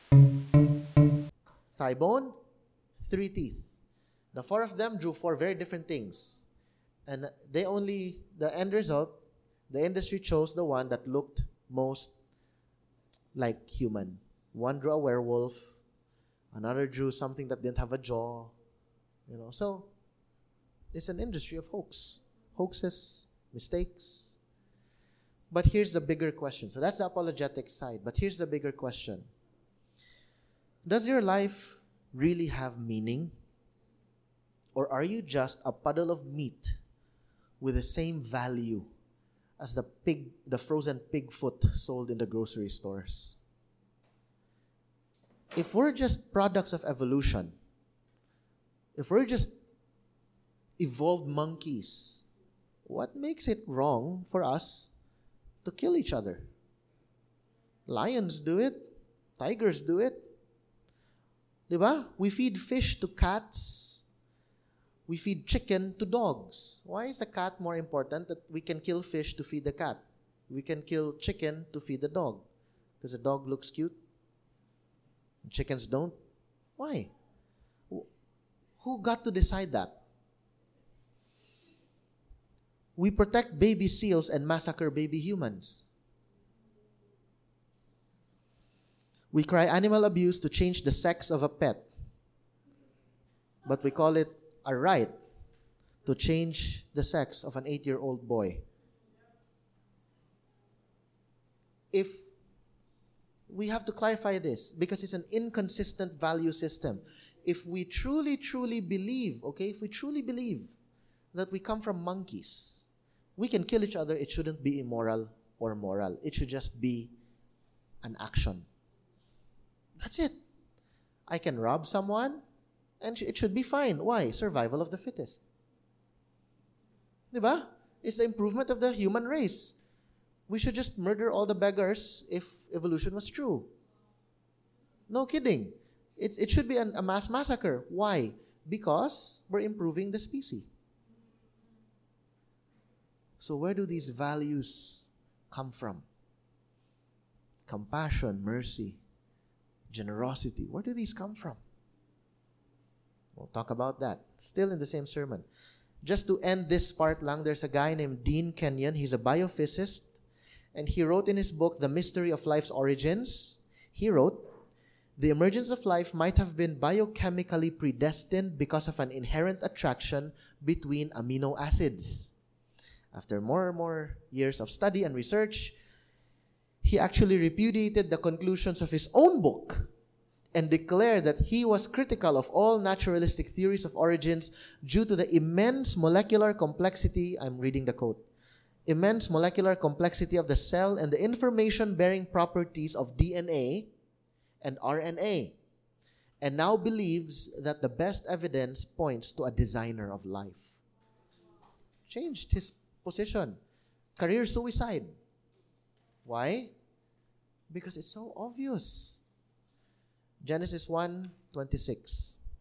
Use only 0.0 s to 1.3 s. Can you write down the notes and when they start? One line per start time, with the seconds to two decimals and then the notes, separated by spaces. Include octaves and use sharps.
0.12 C#3
0.54 D3
0.97 D3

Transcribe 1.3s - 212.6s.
thigh bone, three teeth. The four of them drew four very different things. And they only, the end result, the industry chose the one that looked most like human. One drew a werewolf, another drew something that didn't have a jaw. You know, so it's an industry of hoax, hoaxes, mistakes. But here's the bigger question. So that's the apologetic side. But here's the bigger question Does your life really have meaning? Or are you just a puddle of meat with the same value as the pig, the frozen pig foot sold in the grocery stores? If we're just products of evolution, if we're just evolved monkeys, what makes it wrong for us to kill each other? Lions do it, tigers do it, Diba? We feed fish to cats. We feed chicken to dogs. Why is a cat more important that we can kill fish to feed the cat? We can kill chicken to feed the dog. Because the dog looks cute. Chickens don't. Why? Who got to decide that? We protect baby seals and massacre baby humans. We cry animal abuse to change the sex of a pet. But we call it a right to change the sex of an eight year old boy. If we have to clarify this because it's an inconsistent value system. If we truly, truly believe, okay, if we truly believe that we come from monkeys, we can kill each other, it shouldn't be immoral or moral. It should just be an action. That's it. I can rob someone and it should be fine. Why? Survival of the fittest. Diba? It's the improvement of the human race. We should just murder all the beggars if evolution was true. No kidding. It, it should be an, a mass massacre. Why? Because we're improving the species. So, where do these values come from? Compassion, mercy, generosity. Where do these come from? We'll talk about that. Still in the same sermon. Just to end this part lang, there's a guy named Dean Kenyon. He's a biophysicist. And he wrote in his book, The Mystery of Life's Origins, he wrote, The emergence of life might have been biochemically predestined because of an inherent attraction between amino acids. After more and more years of study and research, he actually repudiated the conclusions of his own book and declared that he was critical of all naturalistic theories of origins due to the immense molecular complexity. I'm reading the quote. Immense molecular complexity of the cell and the information bearing properties of DNA and RNA, and now believes that the best evidence points to a designer of life. Changed his position. Career suicide. Why? Because it's so obvious. Genesis 1 26